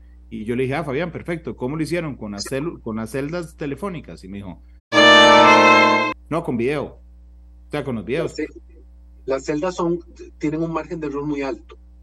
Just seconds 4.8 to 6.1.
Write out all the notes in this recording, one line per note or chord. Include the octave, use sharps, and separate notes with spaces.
A#2 A3 D#4 A4 D5
C5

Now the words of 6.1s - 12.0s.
no, con video. O sea, con los videos. Las celdas son, tienen un margen de error muy alto.